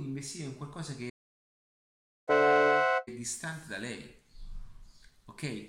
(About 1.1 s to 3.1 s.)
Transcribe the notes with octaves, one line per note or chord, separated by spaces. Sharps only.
D3 C5 E5 F#5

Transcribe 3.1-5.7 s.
è distante da lei, ok?